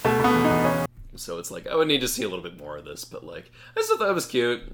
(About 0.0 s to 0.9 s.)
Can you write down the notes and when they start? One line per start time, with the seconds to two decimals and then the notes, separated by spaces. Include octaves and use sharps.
0.05 B2 A3
0.20 B2 B3
0.35 E2
0.44 D#4
0.50 E2
0.65 C#3 C#4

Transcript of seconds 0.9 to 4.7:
So it's like I would need to see a little bit more of this, but like I still thought it was cute.